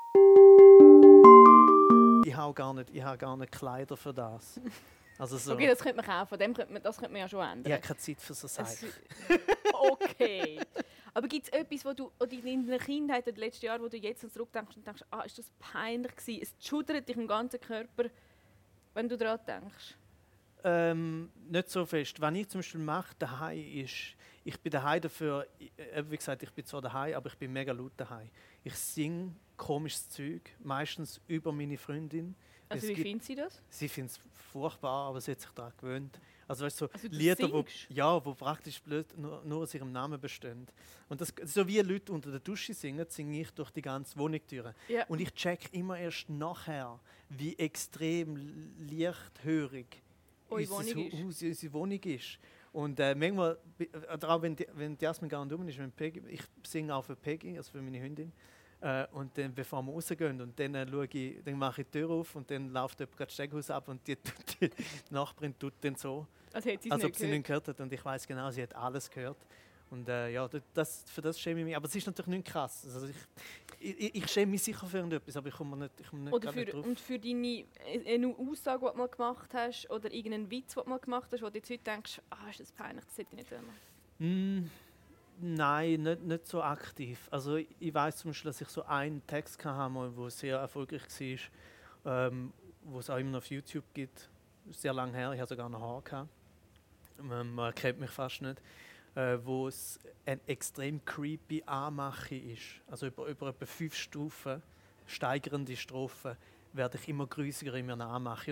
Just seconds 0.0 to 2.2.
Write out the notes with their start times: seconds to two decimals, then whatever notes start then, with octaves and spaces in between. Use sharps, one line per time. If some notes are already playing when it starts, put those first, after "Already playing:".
Already playing: A#5
0.15 G4
0.36 G4
0.59 G4
0.80 D4
1.03 G4
1.24 A#3 C6
1.46 D#4 D6
1.68 G4 D6
1.90 A#3 D6